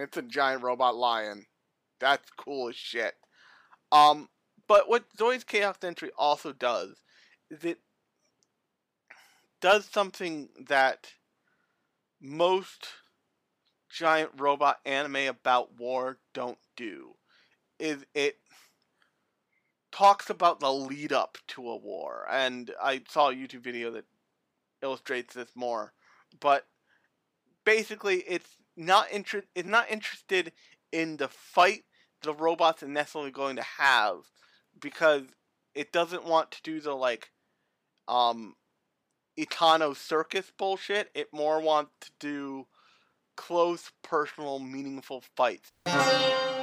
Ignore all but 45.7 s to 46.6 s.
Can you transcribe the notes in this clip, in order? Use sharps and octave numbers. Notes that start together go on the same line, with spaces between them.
F3
C#3
C4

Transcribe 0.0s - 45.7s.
It's a giant robot lion. That's cool as shit. Um, but what Zoid's Chaos Century also does is it does something that most giant robot anime about war don't do is it talks about the lead up to a war. And I saw a YouTube video that illustrates this more. But basically it's not inter- it's not interested in the fight the robots are necessarily going to have because it doesn't want to do the like um Itano circus bullshit it more wants to do close, personal, meaningful fights.